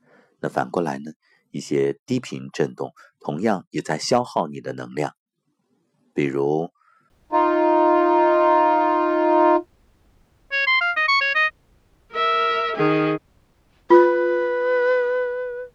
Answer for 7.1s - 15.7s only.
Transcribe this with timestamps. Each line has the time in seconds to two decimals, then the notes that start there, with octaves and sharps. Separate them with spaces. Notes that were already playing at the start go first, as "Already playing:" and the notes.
7.32 D#4 F4
10.52 C#5
10.67 C6
10.81 F5
10.96 D#5
11.08 C#6
11.21 C#5
11.35 D#5
12.12 A#4 E5
12.75 D#3 G#4
13.90 F4 B4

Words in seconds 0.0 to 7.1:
那反过来呢？一些低频振动同样也在消耗你的能量，比如